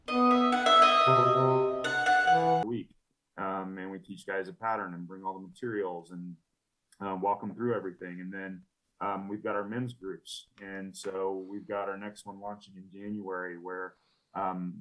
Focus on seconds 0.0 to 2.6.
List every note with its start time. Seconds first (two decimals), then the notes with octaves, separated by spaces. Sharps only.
0.08 B3 D#5
0.31 E5
0.52 F#5
0.66 E5
0.82 D#5
1.07 C3
1.17 B2
1.29 C3
1.84 F#5
2.06 F#5
2.27 E3 F#5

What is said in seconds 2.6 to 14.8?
week. Um, and we teach guys a pattern and bring all the materials and uh, walk them through everything. And then um, we've got our men's groups, and so we've got our next one launching in January, where um,